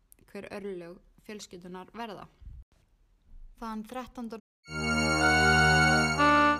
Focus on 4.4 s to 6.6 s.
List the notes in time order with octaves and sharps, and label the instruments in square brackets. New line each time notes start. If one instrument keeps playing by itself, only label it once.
[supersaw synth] D#2 F6 C#7
[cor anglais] F#5
D4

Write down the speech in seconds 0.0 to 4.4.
hver örlög fjölskyldunar verða. Þann 13.